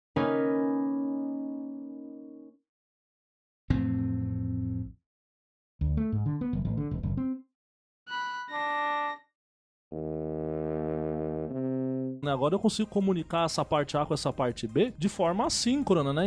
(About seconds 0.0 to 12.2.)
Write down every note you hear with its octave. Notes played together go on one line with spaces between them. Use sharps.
A#3 C#4 D#4 A#4 B4 G#5
A1 F2 A2 C4
D2
A3
G#2
D3
B3
F#1
A1
D3
E1
F#1
C4
B5 F#6
D4 A#6
D#2
C3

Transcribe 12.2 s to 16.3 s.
né? Agora eu consigo comunicar essa parte A com essa parte B de forma assíncrona, né?